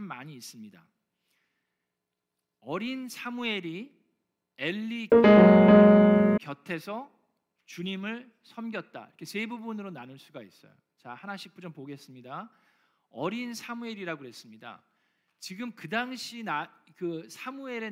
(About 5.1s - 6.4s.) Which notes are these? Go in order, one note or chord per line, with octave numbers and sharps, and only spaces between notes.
A#3
G#3
F#3
G#3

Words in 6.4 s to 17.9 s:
곁에서 주님을 섬겼다. 이렇게 세 부분으로 나눌 수가 있어요. 자, 하나씩 좀 보겠습니다. 어린 사무엘이라고 그랬습니다. 지금 그 당시 나, 그 사무엘의